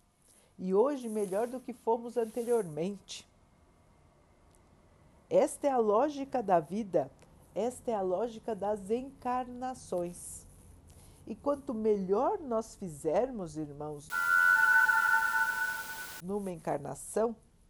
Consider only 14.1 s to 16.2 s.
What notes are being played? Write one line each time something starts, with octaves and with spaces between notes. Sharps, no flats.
A5 B5 F6 F#6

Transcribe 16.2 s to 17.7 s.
numa encarnação,